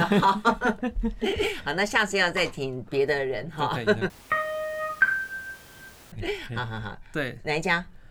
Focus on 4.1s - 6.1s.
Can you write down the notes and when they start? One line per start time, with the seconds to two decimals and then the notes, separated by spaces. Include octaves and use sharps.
4.32 D#5
5.02 G6